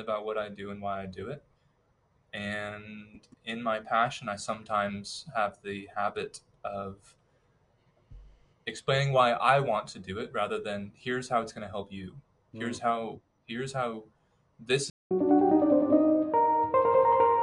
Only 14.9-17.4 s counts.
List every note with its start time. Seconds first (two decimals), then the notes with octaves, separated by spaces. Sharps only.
15.11 F#3 F#4
15.20 D4 D5
15.31 F#4 F#5
15.41 G4 G5
15.51 D#4 D#5
15.62 D4 D5
15.71 C4 C5
15.82 D4 D5
15.92 D#4 D#5
16.34 A#4 A#5
16.74 C5 C6
16.85 A#4 A#5
16.94 C5 C6
17.05 A#5
17.12 C6
17.20 A#4 A#5